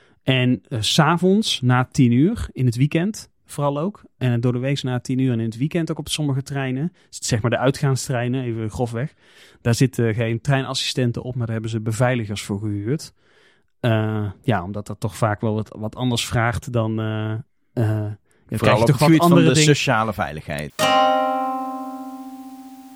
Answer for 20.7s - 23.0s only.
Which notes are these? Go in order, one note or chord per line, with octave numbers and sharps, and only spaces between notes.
C4 C#4 D#5